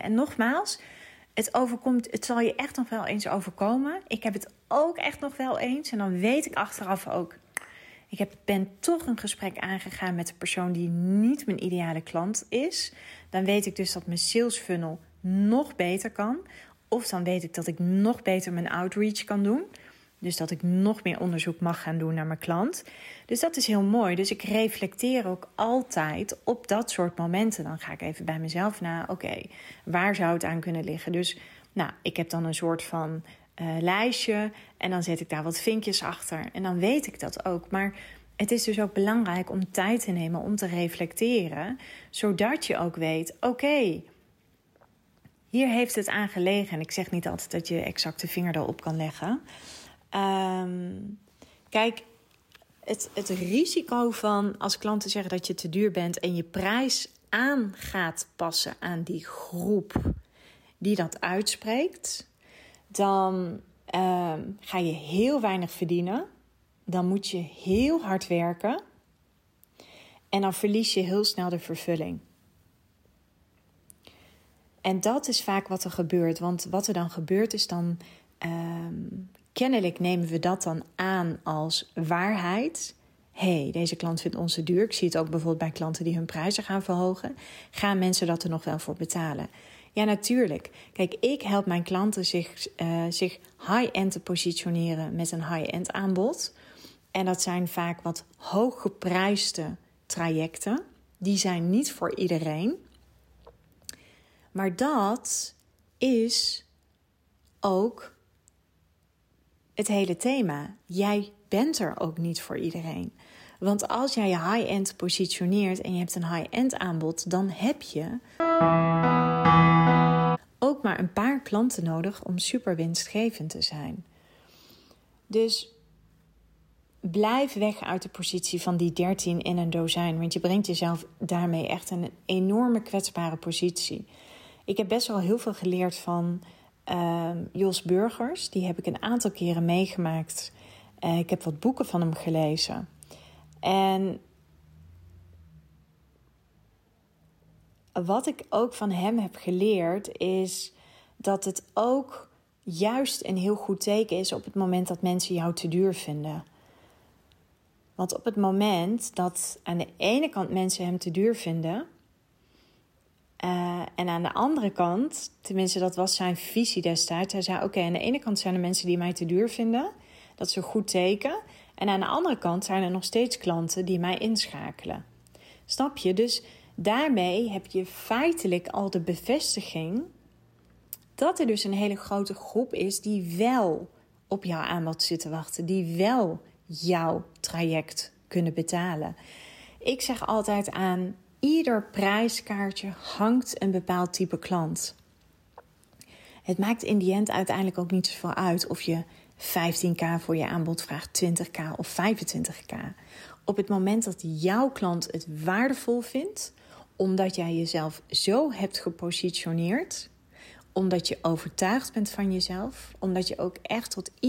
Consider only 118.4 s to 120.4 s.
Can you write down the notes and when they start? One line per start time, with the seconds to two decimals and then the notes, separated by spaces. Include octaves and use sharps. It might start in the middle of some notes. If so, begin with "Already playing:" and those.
Already playing: E4
118.61 E3
119.03 B3
119.45 E3
119.87 B3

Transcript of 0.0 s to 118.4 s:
En nogmaals, het overkomt, het zal je echt nog wel eens overkomen. Ik heb het ook echt nog wel eens. En dan weet ik achteraf ook. Ik heb, ben toch een gesprek aangegaan met de persoon die niet mijn ideale klant is. Dan weet ik dus dat mijn sales funnel nog beter kan. Of dan weet ik dat ik nog beter mijn outreach kan doen. Dus dat ik nog meer onderzoek mag gaan doen naar mijn klant. Dus dat is heel mooi. Dus ik reflecteer ook altijd op dat soort momenten. Dan ga ik even bij mezelf na. Oké, waar zou het aan kunnen liggen? Dus nou, ik heb dan een soort van uh, lijstje. En dan zet ik daar wat vinkjes achter. En dan weet ik dat ook. Maar het is dus ook belangrijk om tijd te nemen om te reflecteren. Zodat je ook weet: oké. hier heeft het aan gelegen. En ik zeg niet altijd dat je exact de vinger erop kan leggen. Um, kijk, het, het risico van als klanten zeggen dat je te duur bent en je prijs aan gaat passen aan die groep die dat uitspreekt, dan um, ga je heel weinig verdienen. Dan moet je heel hard werken. En dan verlies je heel snel de vervulling. En dat is vaak wat er gebeurt. Want wat er dan gebeurt is dan um, kennelijk nemen we dat dan aan als waarheid. hey, deze klant vindt onze duur. Ik zie het ook bijvoorbeeld bij klanten die hun prijzen gaan verhogen. Gaan mensen dat er nog wel voor betalen? Ja, natuurlijk. Kijk, ik help mijn klanten zich, uh, zich high-end te positioneren met een high-end aanbod. En dat zijn vaak wat hooggeprijsde trajecten. Die zijn niet voor iedereen. Maar dat is ook het hele thema. Jij bent er ook niet voor iedereen. Want als jij je high-end positioneert en je hebt een high-end aanbod, dan heb je